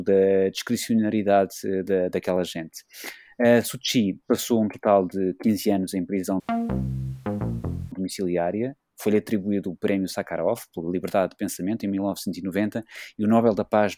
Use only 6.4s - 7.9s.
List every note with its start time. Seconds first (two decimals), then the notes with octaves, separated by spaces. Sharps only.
6.49 A#3
6.69 C2
7.26 G#2
7.41 A#1
7.64 F1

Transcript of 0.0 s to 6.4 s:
da discricionariedade da, daquela gente. Uh, Suu Kyi passou um total de 15 anos em prisão